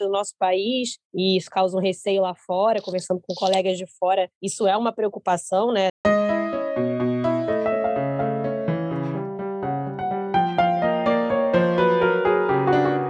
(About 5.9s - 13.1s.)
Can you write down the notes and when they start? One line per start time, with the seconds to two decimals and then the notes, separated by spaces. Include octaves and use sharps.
6.05 G#3 D#5
6.29 E4
6.53 C#4
6.76 B2
7.00 B2
7.24 E4
7.48 A3 D#5
7.66 E5
7.72 C#4
7.84 F5
7.96 C#3
8.19 A3 F5
8.44 C#4
8.68 E3
8.91 C#3
9.15 G3
9.39 G3
9.63 C#3 F#5
9.86 G3
9.99 F#5
10.11 G3
10.34 F3 G5
10.58 F3 F5
10.82 A#3 D#5
11.06 A#3 D5
11.30 A#3 C#5
11.53 F3 C5
11.78 F#3 B4
12.01 F#3 A#4
12.25 F#3 G#4
12.49 C#3 G4
12.67 F#4
12.72 D4
12.85 F#4